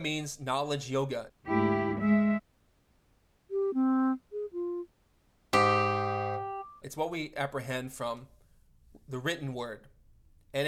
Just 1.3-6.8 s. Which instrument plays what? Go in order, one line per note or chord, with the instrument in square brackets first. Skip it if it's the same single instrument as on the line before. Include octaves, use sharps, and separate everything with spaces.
[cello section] D2 G#2 E4 G4
G#3 E5
[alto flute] G4
C4
G#4
F4
[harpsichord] G#2 [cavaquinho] G4